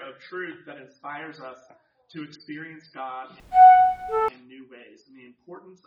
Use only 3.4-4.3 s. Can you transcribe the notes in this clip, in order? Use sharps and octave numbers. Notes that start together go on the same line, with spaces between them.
F#5
A4